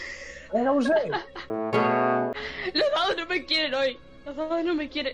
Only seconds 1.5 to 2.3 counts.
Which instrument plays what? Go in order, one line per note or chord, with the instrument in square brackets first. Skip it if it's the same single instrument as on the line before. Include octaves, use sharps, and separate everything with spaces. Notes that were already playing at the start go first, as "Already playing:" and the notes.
Already playing: [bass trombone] A2
[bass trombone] B2 [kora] A3 C#4 G#4 C#5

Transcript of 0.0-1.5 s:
Venga, un seis.